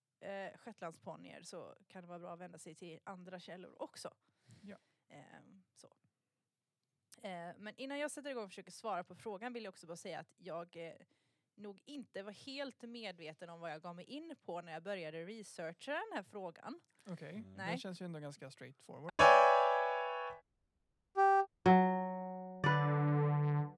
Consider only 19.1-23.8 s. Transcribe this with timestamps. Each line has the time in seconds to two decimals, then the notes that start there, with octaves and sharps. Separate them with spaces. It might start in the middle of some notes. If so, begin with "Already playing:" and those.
19.19 B4 C#5 D5 E5 G5 G#5
21.17 G4
21.66 F#3
22.64 D3 B4 D5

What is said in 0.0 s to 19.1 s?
eh, shetlandsponnyer så kan det vara bra att vända sig till andra källor också. Ja. Ehm, så. Eh, men innan jag sätter igång och försöker svara på frågan vill jag också bara säga att jag eh, nog inte var helt medveten om vad jag gav mig in på när jag började researcha den här frågan. Okej, Mm. Nej. den känns ju ändå ganska straightforward.